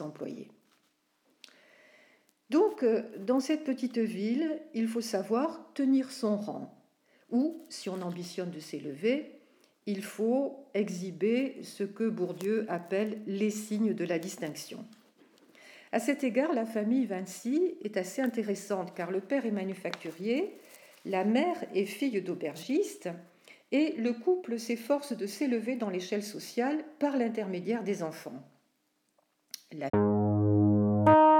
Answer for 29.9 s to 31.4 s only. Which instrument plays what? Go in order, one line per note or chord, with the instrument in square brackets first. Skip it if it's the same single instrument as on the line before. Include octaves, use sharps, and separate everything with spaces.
[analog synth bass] G#2
[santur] D#4